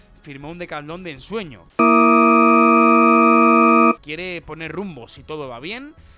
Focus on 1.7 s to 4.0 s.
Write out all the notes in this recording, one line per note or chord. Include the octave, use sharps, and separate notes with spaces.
A#3 E4 D6 D#6